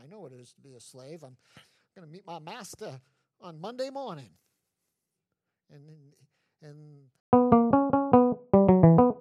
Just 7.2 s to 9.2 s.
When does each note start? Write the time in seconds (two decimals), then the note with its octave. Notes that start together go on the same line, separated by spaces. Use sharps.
7.33 B3
7.52 A#3
7.73 C#4
7.93 C#4
8.13 B3
8.54 G3
8.69 F#3
8.83 E3
8.98 B3